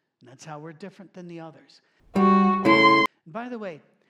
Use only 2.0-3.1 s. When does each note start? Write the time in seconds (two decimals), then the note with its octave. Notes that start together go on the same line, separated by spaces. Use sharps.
2.16 G3 F#4
2.65 C#3 A3 E4 C6